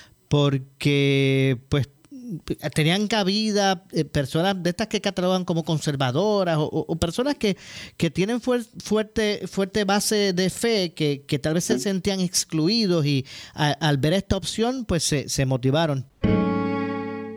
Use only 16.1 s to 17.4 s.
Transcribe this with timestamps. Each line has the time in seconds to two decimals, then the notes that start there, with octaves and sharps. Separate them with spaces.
16.24 G#2 F#3 G#3 A3 C#4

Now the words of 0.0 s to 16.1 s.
porque pues tenían cabida eh, personas de estas que catalogan como conservadoras o, personas que, que tienen fuerte, fuerte base de fe, que, tal vez se sentían excluidos y al ver esta opción pues se, se motivaron.